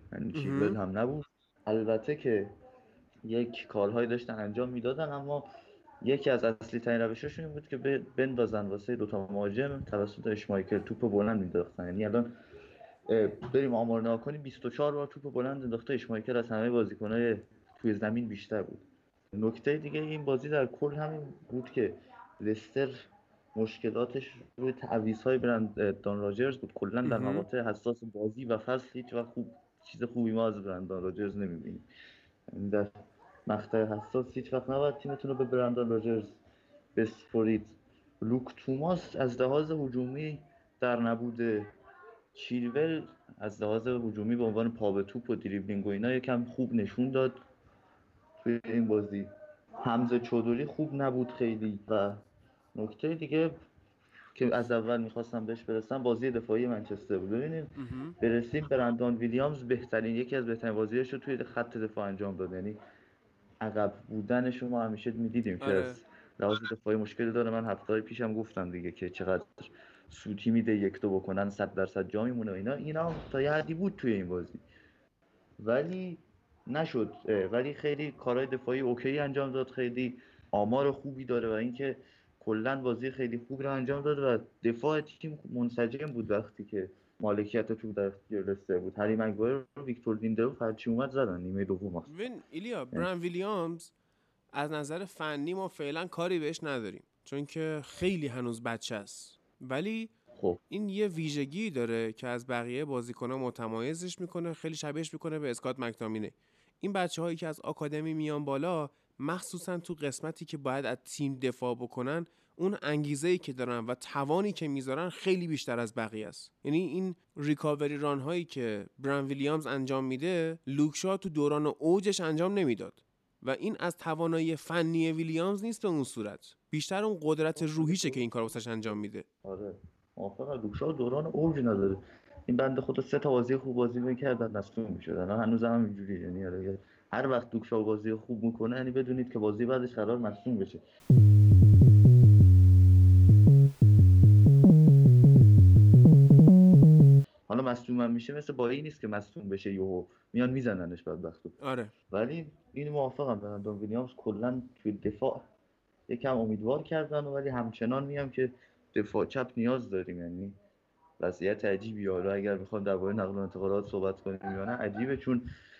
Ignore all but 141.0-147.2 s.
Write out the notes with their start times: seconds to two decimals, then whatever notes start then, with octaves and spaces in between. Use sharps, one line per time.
141.10 B2
141.17 G#2
141.52 F#2
141.62 G#2
141.73 F#2
141.82 B2
141.87 G#2
142.05 B2
142.23 G#2
142.40 F#2
143.29 G#2
143.47 C#3
143.82 G#2
143.99 F#2
144.23 G#2
144.46 C#3
144.64 F#3
144.70 D#3
144.88 C#3
145.06 B2
145.24 C#3
145.36 B2
145.41 G#2
145.58 F#2
145.76 G#2
145.94 B2
146.05 D#3
146.12 C#3
146.30 C#3
146.39 D#3
146.48 F#3
146.73 C#3
146.83 D#3
147.00 C#3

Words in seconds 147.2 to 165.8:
حالا مصدوم هم میشه مثل بایی نیست که مصدوم بشه یهو. میان میزننش بدبختو. آره. ولی این موافقم برندون ویلیامز کلا توی دفاع یکم امیدوار کردن ولی همچنان میام که دفاع چپ نیاز داریم. یعنی وضعیت عجیبی. حالا اگر بخوام درباره نقل و انتقالات صحبت کنیم یا نه عجیبه چون